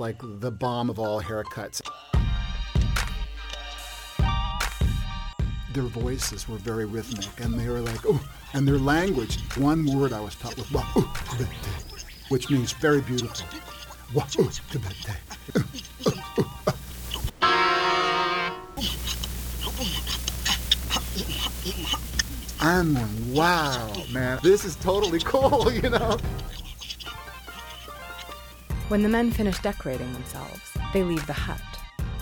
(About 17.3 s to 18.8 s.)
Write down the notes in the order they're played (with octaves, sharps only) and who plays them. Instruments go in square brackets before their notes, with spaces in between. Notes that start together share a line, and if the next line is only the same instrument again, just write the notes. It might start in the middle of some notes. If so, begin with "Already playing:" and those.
[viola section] D#3 F4 A#5 [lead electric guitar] F3 [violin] F#4 [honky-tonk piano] C6 E6 G#6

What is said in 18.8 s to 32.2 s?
I'm wow, man, this is totally cool, you know? When the men finish decorating themselves, they leave the hut.